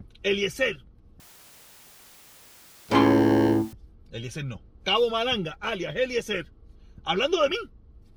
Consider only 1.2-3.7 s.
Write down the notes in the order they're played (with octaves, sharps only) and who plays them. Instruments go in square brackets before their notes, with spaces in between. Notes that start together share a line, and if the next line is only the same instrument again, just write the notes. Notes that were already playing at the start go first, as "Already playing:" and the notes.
[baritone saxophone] C#2 [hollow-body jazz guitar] A2 C#4 C6